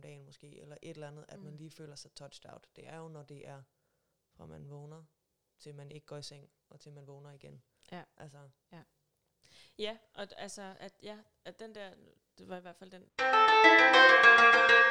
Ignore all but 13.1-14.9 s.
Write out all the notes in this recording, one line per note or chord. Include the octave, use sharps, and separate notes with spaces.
C4
A4
A4
E4
C4
F#4 C5
A#3
A#3
A#3
A#3 C5
A#3